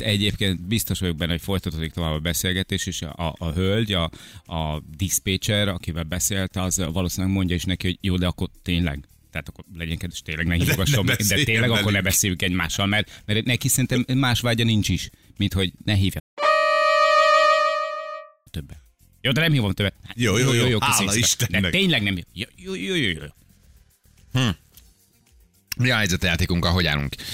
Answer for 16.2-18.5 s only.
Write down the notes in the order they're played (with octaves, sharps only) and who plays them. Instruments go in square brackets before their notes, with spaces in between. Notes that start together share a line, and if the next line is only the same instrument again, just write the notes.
[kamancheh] D5 D#5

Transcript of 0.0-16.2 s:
Itt egyébként biztos vagyok benne, hogy folytatódik tovább a beszélgetés, és a, a hölgy, a, a dispatcher, akivel beszélt, az valószínűleg mondja is neki, hogy jó, de akkor tényleg. Tehát akkor legyen kedves, tényleg ne hívogasson, de, de tényleg akkor velük. ne beszéljünk egymással, mert, mert neki szerintem más vágya nincs is, mint hogy ne hívja